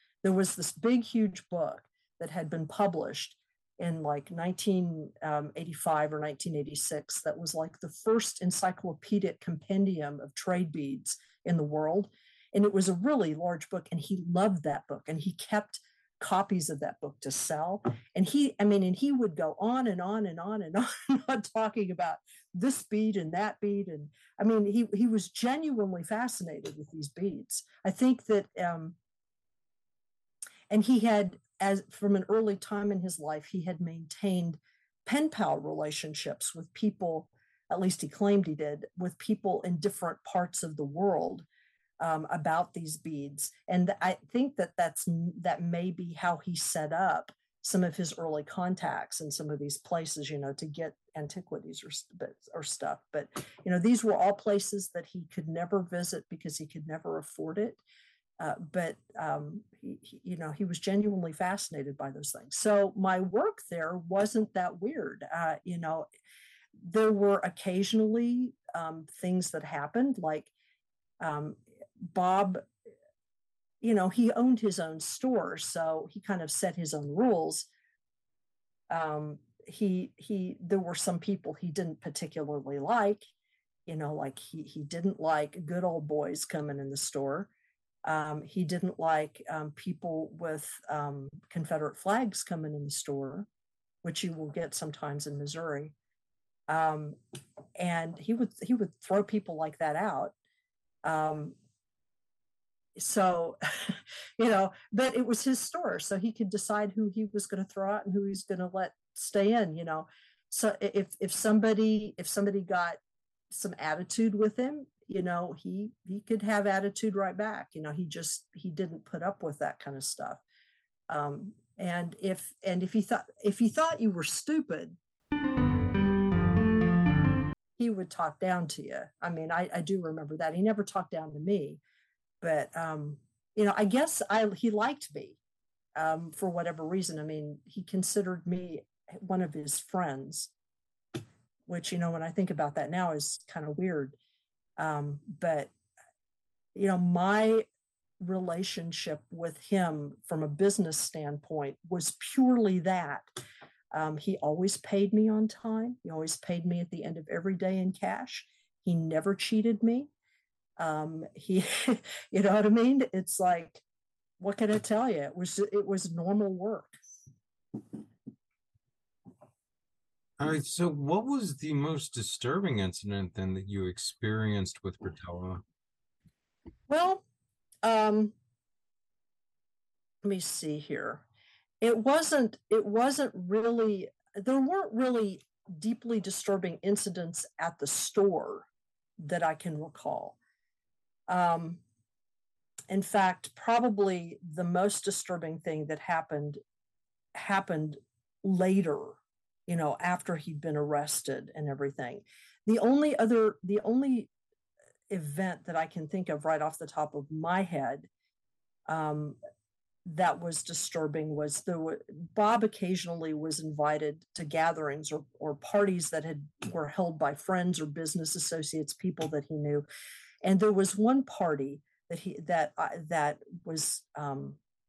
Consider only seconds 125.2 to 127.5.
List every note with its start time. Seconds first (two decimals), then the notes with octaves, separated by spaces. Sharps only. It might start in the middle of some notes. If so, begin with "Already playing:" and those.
125.32 D4
125.44 C4
125.57 G1 F2 D3 B3
125.94 G3
126.32 G1 F2 D3 F3
126.57 A3
126.81 F3
127.06 G1 F2 D3 D4
127.24 C4